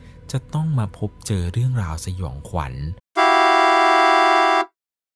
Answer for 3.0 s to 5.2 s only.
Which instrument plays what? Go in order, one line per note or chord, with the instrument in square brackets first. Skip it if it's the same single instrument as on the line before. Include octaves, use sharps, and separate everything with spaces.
[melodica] E4 F#4 G4 F5